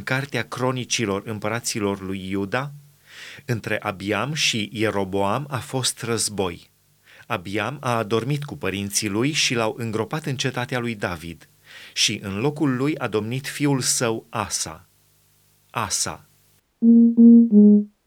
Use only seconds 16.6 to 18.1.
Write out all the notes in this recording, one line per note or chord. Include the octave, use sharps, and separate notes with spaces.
A#3
A#3
G#3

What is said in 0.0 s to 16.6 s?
cartea cronicilor împăraților lui Iuda? Între Abiam și Ieroboam a fost război. Abiam a adormit cu părinții lui și l-au îngropat în cetatea lui David și în locul lui a domnit fiul său Asa. Asa.